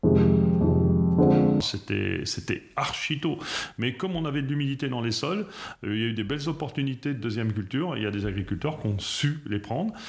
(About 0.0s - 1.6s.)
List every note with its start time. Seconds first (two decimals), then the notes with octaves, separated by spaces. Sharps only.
0.03 F2 C3 D#3 G#3
0.61 F2 C3 D#3 G#3
1.18 D3 G#3 C4 F4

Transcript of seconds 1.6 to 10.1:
C'était, c'était archi tôt. Mais comme on avait de l'humidité dans les sols, il y a eu des belles opportunités de deuxième culture. il y a des agriculteurs qui ont su les prendre.